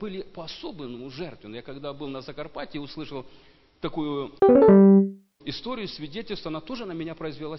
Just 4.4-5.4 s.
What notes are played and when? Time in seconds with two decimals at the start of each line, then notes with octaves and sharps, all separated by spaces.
4.42 G4
4.49 B3
4.55 C#4
4.62 A4
4.68 G3